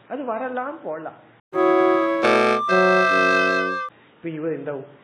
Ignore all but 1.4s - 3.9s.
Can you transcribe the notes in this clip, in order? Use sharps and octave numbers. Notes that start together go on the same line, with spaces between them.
E4 F#4 C#5 D#6
B2 A3 D6
F#3 C5 E5
F#2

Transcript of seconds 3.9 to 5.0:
இப்ப இவர் இந்த